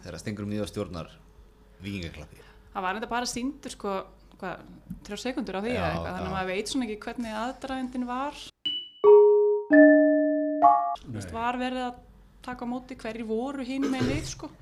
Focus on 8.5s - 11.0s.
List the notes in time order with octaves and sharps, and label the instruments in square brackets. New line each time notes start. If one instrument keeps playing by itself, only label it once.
[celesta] F#7
G#4 A#5
D4 D#5 A6
F5 G#5 C#6 D6